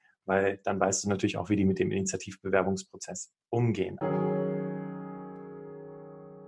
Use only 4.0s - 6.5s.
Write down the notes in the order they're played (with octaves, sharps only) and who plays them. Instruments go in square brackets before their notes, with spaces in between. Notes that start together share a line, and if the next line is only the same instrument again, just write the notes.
[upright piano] D#3 F#3 C#4 G#4